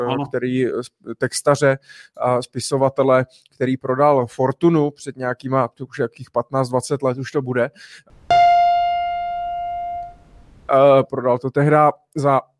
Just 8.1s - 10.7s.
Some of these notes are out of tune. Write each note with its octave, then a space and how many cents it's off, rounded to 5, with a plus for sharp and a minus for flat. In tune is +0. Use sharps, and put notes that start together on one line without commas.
F5 +0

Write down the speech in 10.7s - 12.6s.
prodal to tehda za,